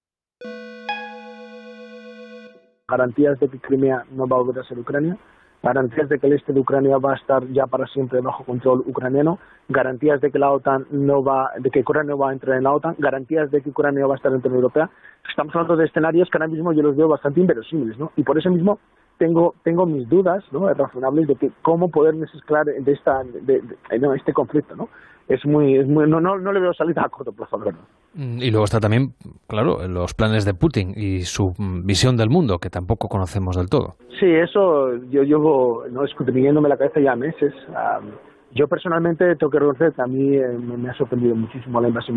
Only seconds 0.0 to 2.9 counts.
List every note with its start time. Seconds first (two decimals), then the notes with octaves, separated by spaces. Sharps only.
0.41 A3 B4
0.89 G#5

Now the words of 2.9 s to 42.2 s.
¿Garantías de que Crimea no va a volver a ser Ucrania? ¿Garantías de que el este de Ucrania va a estar ya para siempre bajo control ucraniano? ¿Garantías de que la OTAN no va, de que Ucrania va a entrar en la OTAN? ¿Garantías de que Ucrania va a estar dentro de la Europea? Estamos hablando de escenarios que ahora mismo yo los veo bastante inverosímiles, ¿no? Y por eso mismo tengo tengo mis dudas no razonables de que cómo poder desescalar de esta de, de- no, este conflicto no es muy es muy no, no no le veo salida a corto plazo la verdad Mm, Y luego está también, claro, los planes de Putin y su mm, visión del mundo, que tampoco conocemos del todo. Sí, eso yo llevo no escudriñándome la cabeza ya meses. Am, yo personalmente tengo que reconocer que a mí eh, me, ha sorprendido muchísimo la invasión